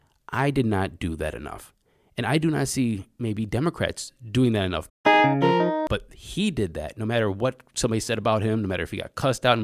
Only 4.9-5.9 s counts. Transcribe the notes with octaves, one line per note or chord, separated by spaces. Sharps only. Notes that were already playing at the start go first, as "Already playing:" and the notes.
D#4 G#4
C#3
F3 A#4
D#4